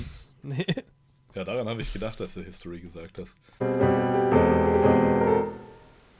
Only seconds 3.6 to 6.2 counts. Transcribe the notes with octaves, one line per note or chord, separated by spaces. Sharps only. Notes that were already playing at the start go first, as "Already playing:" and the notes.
Already playing: B2 G3 C4 G#4
B2 G3 C4 G4
G4
G4
E2 B2 G#3 C4 A4
G4
G#4
G4
E2 B2 G#3 C4 G#4
A#4
A4